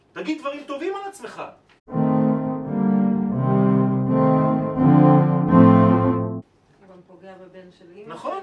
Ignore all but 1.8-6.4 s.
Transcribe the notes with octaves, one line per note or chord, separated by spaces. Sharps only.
D#3 A3 C4
D3 G3 A#3
C3 D#3 G3 C4
D#3 A3 C4
D3 F3 C4
A2 F3 A3 C4